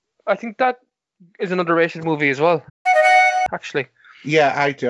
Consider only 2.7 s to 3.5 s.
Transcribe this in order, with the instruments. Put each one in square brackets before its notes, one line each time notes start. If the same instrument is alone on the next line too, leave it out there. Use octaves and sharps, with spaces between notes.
[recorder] F#5
D#5
F#5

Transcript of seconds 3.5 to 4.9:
Actually. Yeah, I do.